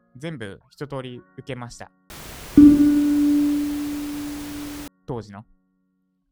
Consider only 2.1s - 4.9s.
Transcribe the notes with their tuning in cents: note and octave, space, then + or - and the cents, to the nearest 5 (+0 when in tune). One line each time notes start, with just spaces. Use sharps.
D4 -10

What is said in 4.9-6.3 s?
当時の。